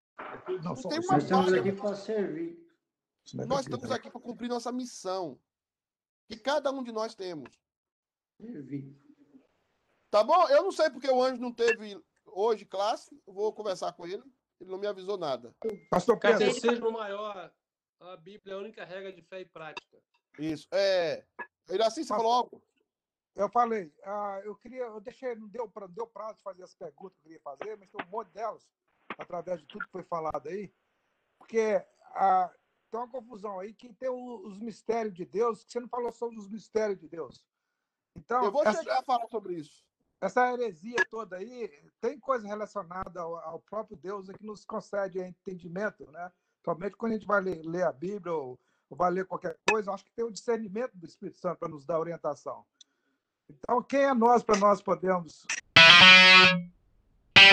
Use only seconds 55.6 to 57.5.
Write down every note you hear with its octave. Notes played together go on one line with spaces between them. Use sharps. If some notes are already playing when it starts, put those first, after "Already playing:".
E3
F3
F#3
G3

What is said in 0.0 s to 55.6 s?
Não, tem uma Nós estamos aqui para servir. Nós estamos aqui para cumprir nossa missão. Que cada um de nós temos. Servir. Tá bom? Eu não sei porque o anjo não teve hoje classe. vou conversar com ele. Ele não me avisou nada. Pastor Pedro. Catecismo maior. A Bíblia é a única regra de fé e prática. Isso. É. Ele assim, você falou algo? Eu falei, ah, eu queria, eu deixei, não deu, não deu prazo de fazer as perguntas que eu queria fazer, mas tem um monte delas, através de tudo que foi falado aí, porque ah, tem uma confusão aí que tem os mistérios de Deus, que você não falou sobre os mistérios de Deus. Então, Eu vou essa, chegar a falar sobre isso. Essa heresia toda aí tem coisa relacionada ao, ao próprio Deus é que nos concede entendimento, né? Somente quando a gente vai ler, ler a Bíblia ou, ou vai ler qualquer coisa, acho que tem o discernimento do Espírito Santo para nos dar orientação. Então, quem é nós para nós podermos